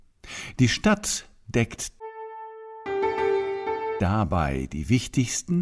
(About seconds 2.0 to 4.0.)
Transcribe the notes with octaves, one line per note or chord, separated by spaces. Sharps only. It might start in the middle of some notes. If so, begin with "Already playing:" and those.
Already playing: A4
G4
A4
G4
A4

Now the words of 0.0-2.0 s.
Die Stadt deckt